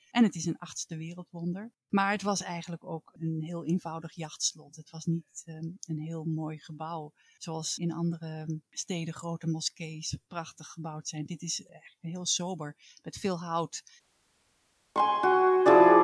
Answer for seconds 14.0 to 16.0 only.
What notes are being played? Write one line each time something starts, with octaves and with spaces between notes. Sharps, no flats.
G#5 C6 C#6
F#4
F3 E4 G#4 D5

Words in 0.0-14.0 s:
En het is een achtste wereldwonder. Maar het was eigenlijk ook een heel eenvoudig jachtslot. Het was niet um, een heel mooi gebouw. Zoals in andere steden grote moskees prachtig gebouwd zijn. Dit is echt heel sober. Met veel hout